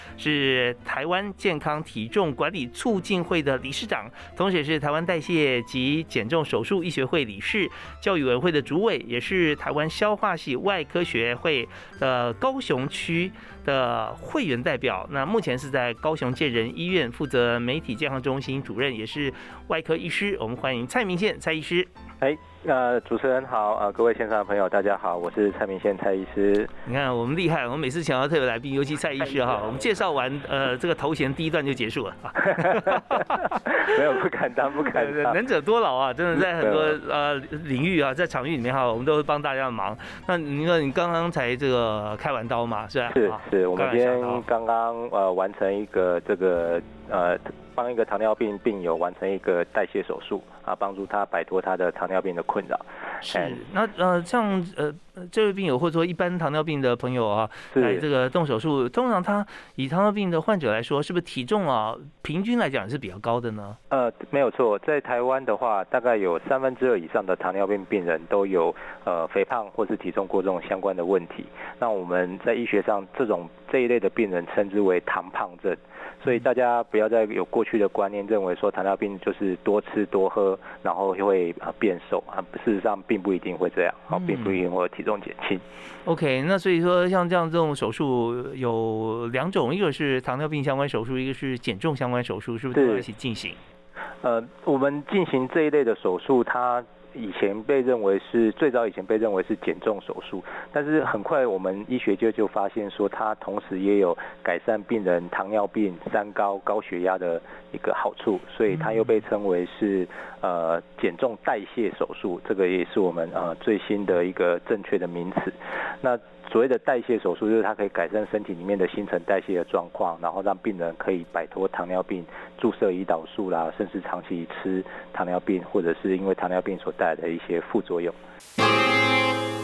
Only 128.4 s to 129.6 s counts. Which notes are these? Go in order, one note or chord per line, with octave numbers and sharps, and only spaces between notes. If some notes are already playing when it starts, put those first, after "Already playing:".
A2 C4 G4 G#4